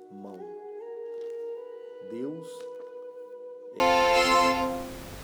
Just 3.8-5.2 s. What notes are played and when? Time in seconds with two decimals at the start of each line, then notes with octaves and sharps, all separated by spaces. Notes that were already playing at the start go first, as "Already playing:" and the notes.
Already playing: C4 F4 A4
4.12 C6 E6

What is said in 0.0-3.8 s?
mão. Deus é